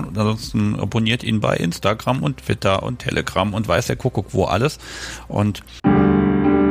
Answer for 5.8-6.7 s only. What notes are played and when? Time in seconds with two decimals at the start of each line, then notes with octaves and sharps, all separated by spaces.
5.84 E1 D2 D3 G3
6.44 D3 G3